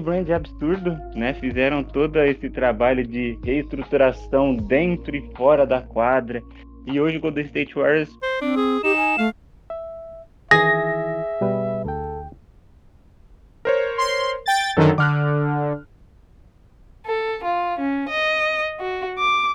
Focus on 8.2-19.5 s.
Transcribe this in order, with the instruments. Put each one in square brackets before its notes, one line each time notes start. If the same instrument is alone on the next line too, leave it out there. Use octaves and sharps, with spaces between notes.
[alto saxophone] C5
[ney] C4 [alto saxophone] D4
[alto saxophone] G#4
[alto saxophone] D#4 [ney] G4 [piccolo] E7
[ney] G#5
[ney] A3 [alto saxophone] F5
[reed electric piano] E5
[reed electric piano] D#3 E3 E4 [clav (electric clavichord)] G#4 [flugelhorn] E5 [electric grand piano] A#6
[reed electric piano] B2 G3 B4
[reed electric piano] D2 G5 [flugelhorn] A4
[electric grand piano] A#4 C5 C#5
[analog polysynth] C6
G5 A6
[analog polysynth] F#2 D#3 [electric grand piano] D3 F#3 A4
[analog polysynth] D3 [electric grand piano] D6 F6 F#6
[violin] A4
F4
C#4
D#5
F#4
D6